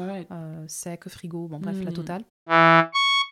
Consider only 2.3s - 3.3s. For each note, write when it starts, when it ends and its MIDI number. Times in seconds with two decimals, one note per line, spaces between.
2.49 2.80 52
2.94 3.21 85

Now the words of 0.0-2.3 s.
euh, sec, frigo, bon bref, la hmm. totale.